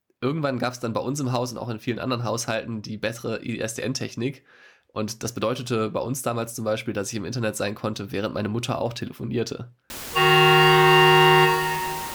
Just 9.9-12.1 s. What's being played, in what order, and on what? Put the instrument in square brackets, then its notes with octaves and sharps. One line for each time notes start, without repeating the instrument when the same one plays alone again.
[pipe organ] D#3 F#4 A#5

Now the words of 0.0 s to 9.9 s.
irgendwann gab es dann bei uns im Haus und auch in vielen anderen Haushalten die bessere ISDN-Technik. Und das bedeutete bei uns damals zum Beispiel, dass ich im Internet sein konnte, während meine Mutter auch telefonierte.